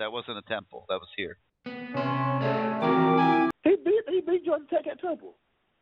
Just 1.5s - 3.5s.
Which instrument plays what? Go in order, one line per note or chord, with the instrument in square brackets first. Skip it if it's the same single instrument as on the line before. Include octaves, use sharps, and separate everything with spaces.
[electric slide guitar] B3
[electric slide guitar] C3 C5 [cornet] C#4
[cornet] A3 [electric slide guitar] G#4 C#5 D5
[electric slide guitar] E3 F3 F#4 [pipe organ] C4 G5 D6 [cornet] A#4
[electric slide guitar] E4 [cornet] G#5